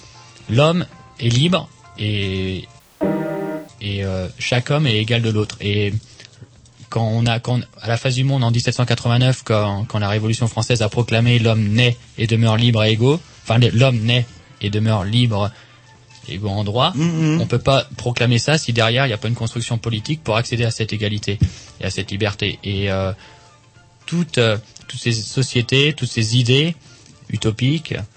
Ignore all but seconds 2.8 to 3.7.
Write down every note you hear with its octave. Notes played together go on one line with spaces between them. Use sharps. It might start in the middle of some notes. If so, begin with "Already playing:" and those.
D#3 E3 G3 D4 D#4